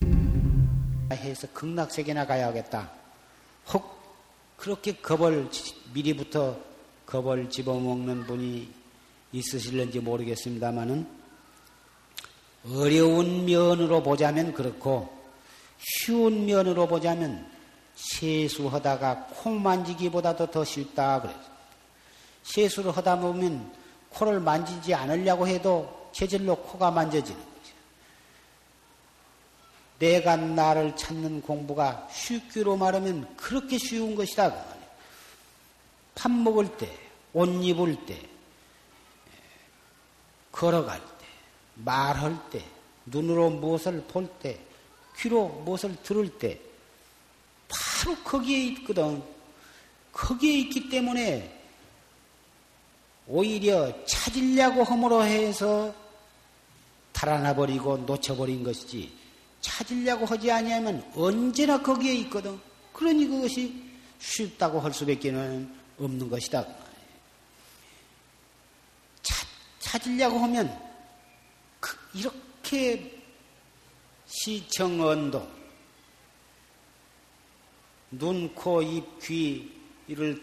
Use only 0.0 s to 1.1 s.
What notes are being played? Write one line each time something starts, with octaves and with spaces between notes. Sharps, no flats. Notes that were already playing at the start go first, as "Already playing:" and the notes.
F2
D#3
G2
C3
C3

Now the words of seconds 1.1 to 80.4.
해서 극락세계나 가야겠다. 혹 그렇게 겁을 미리부터 겁을 집어먹는 분이 있으실는지 모르겠습니다만은 어려운 면으로 보자면 그렇고 쉬운 면으로 보자면 세수하다가 코 만지기보다도 더 쉽다 그래서 세수를 하다 보면 코를 만지지 않으려고 해도 제절로 코가 만져지는 거죠. 내가 나를 찾는 공부가 쉽기로 말하면 그렇게 쉬운 것이다. 그밥 먹을 때, 옷 입을 때, 걸어갈 때, 말할 때, 눈으로 무엇을 볼 때, 귀로 무엇을 들을 때, 바로 거기에 있거든. 거기에 있기 때문에 오히려 찾으려고 허물어 해서 달아나 버리고 놓쳐버린 것이지 찾으려고 하지 아니하면 언제나 거기에 있거든. 그러니 그것이 쉽다고 할 수밖에 는 없는 것이다. 찾, 찾으려고 하면 그, 이렇게 시청언도 눈, 코, 입, 귀를